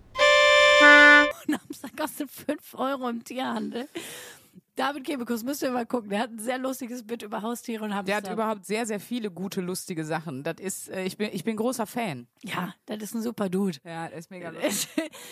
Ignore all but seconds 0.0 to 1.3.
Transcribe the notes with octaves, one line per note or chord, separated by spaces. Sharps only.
C5 D5
D4